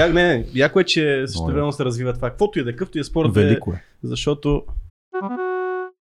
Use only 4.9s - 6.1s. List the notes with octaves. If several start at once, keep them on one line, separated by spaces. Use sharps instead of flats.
F#4
G3
B3
F#4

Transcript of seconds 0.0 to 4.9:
Я, не, яко е, че време се развива това. Каквото и да е, какъвто и е спорт, е, Велико е. защото